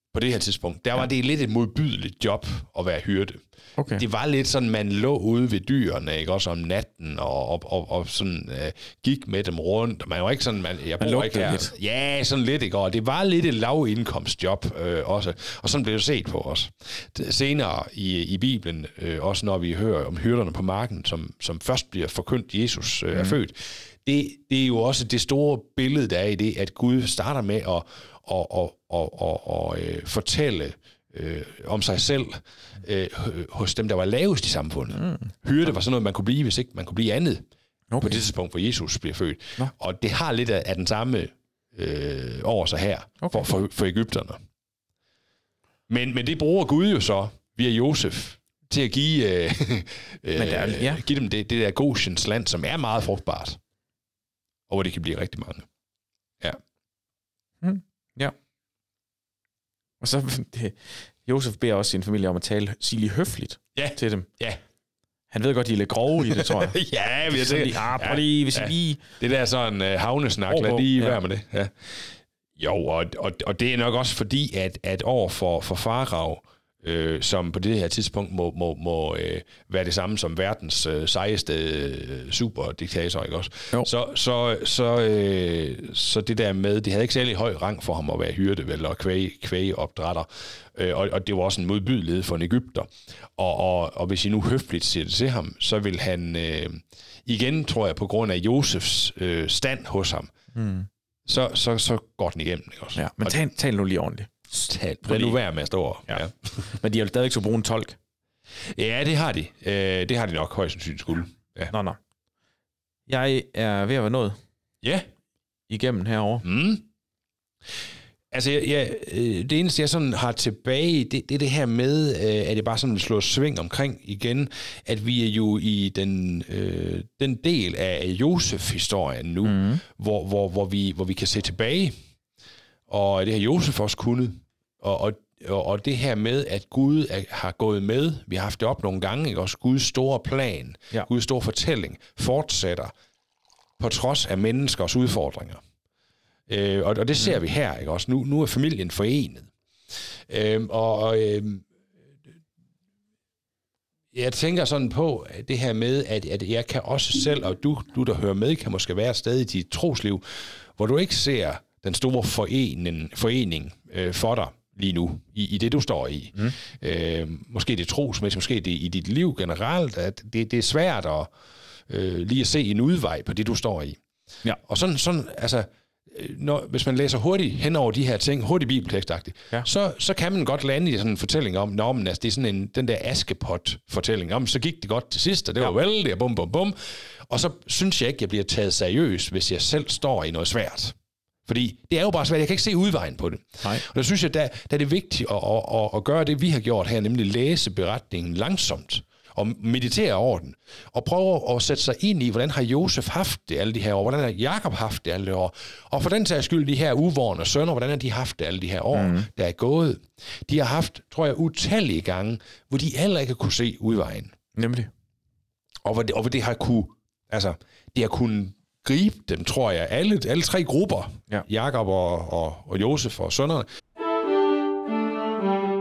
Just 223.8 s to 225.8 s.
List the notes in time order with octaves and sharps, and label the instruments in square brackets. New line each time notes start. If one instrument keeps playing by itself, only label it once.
[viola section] E4 A4
D4 G4
A3 D4
A3
G3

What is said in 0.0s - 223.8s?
på det her tidspunkt, der ja. var det lidt et modbydeligt job at være hyrde. Okay. Det var lidt sådan, man lå ude ved dyrene, ikke? også om natten, og, og, og, og sådan uh, gik med dem rundt. Man var ikke sådan, man, jeg man ikke her. Lidt. Ja, sådan lidt, ikke? Og det var lidt et lavindkomstjob uh, også, og sådan blev det set på os. Senere i, i Bibelen, uh, også når vi hører om hyrderne på marken, som, som først bliver forkyndt, Jesus uh, mm. er mhm. født, det, det er jo også det store billede, der er i det, at Gud starter med at, at, at, at, at, at, at fortælle øh, om sig selv øh, hos dem, der var lavest i samfundet. Mm. Hyrde var sådan noget, man kunne blive, hvis ikke man kunne blive andet okay. på det tidspunkt, hvor Jesus bliver født. Nå. Og det har lidt af, af den samme øh, over sig her okay. for, for, for Ægypterne. Men, men det bruger Gud jo så via Josef til at give, øh, øh, men der, ja. give dem det, det der Goshens land, som er meget frugtbart og hvor det kan blive rigtig mange. Ja. Mm. Ja. Og så, det, Josef beder også sin familie om at tale, sige lige høfligt ja. til dem. Ja. Han ved godt, de er lidt grove i det, tror jeg. ja, vi har tænkt. Ah, prøv lige, hvis ja. lige... Det der sådan uh, havnesnak, lad lige ja. være med det. Ja. Jo, og, og, og det er nok også fordi, at, at over for, for Farag, øh, som på det her tidspunkt må, må, må øh, være det samme som verdens øh, sejeste øh, superdiktator, ikke også? Jo. Så, så, så, øh, så det der med, det havde ikke særlig høj rang for ham at være hyrde, vel, og kvæg, kvægeopdrætter, øh, og, og det var også en modbydelighed for en Ægypter. Og, og, og hvis I nu høfligt siger det til ham, så vil han, øh, igen tror jeg, på grund af Josefs øh, stand hos ham, mm. så, så, så går den igennem, ikke også? Ja, men tal, tal nu lige ordentligt. Lad nu være med at stå ja. ja. Men de har jo stadigvæk så bruge en tolk. Ja, det har de. Øh, det har de nok højst sandsynligt skulle. Ja. Nå, nå. Jeg er ved at være nået. Ja. Igennem herover. Mm. Altså, jeg, jeg, øh, det eneste, jeg sådan har tilbage, det, det er det her med, øh, at jeg bare sådan slår sving omkring igen, at vi er jo i den, øh, den del af Josef-historien nu, mm. hvor, hvor, hvor, vi, hvor vi kan se tilbage og det har Josef også kunnet. Og, og, og, det her med, at Gud er, har gået med, vi har haft det op nogle gange, ikke? også Guds store plan, Ja. Guds store fortælling, fortsætter på trods af menneskers udfordringer. Øh, og, og det ser vi her, ikke også? Nu, nu er familien forenet. Øh, og og øh, jeg tænker sådan på at det her med, at, at jeg kan også selv, og du, du der hører med, kan måske være stadig i dit trosliv, hvor du ikke ser den store forening, forening øh, for dig lige nu, i, i det du står i. Mm. Øh, måske det trosmæssigt, måske det i dit liv generelt, at det, det er svært at øh, lige at se en udvej på det, du står i. Ja. Og sådan, sådan altså, øh, når, hvis man læser hurtigt hen over de her ting, hurtigt bibeltekstagtigt, Ja. så, så kan man godt lande i sådan en fortælling om, nå, men altså, det er sådan en, den der askepot-fortælling om, så gik det godt til sidst, og det ja. var og bum, bum, bum. Og så synes jeg ikke, jeg bliver taget seriøst, hvis jeg selv står i noget svært. Fordi det er jo bare svært, jeg kan ikke se udvejen på det. Nej. Og der synes jeg, der, der er det vigtigt at, at, at, at gøre det, vi har gjort her, nemlig læse beretningen langsomt og meditere over den, og prøve at sætte sig ind i, hvordan har Josef haft det alle de her år, hvordan har Jakob haft det alle de her år, og for den sags skyld de her uvorne sønner, hvordan har de haft det alle de her år, mm. der er gået. De har haft, tror jeg, utallige gange, hvor de heller ikke kunne se udvejen Nemlig. og hvor det, og hvor det har kunne, altså, det har kunnet gribe dem, tror jeg, alle, alle tre grupper, Ja. Jakob og, og, og Josef og sønnerne,